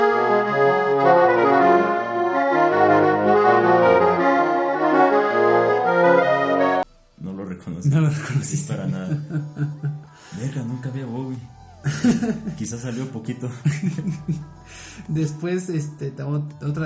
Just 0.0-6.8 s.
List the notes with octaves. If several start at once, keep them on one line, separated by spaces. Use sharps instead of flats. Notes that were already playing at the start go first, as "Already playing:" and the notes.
Already playing: A#3 G#4
B2
G#3
C#3
F#3
C#3
G#4
F3 F#4
F#4
A#2
B4
A#4
C#3 G#4
F#4
F#2 F4
G#3
A#2
F#3
C#4
D#3 F4
G#2 F#4
D#3 F4
F#4
G#2
G#3 F#4
G#4
A#2 F#4
F3 F#4
F#2 A#4
F3 G#4
C#4 F4
D#3
C#4
D#3 F#4
F4
C#4 F#4
G#3 G#4
A#2
F3
B3
F3 A#4
C#3 B4
F5
C#3 D#5
F#2
F#3 C#5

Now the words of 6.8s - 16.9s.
no lo reconocí. No lo reconociste. Para nada. Verga, nunca vi a Bowie. Quizás salió poquito. Después, este, otra